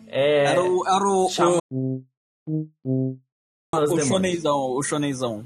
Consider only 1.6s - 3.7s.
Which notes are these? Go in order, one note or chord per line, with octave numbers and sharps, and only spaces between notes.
C3
D#3
C3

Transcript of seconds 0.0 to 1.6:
é Era o, era o, o, o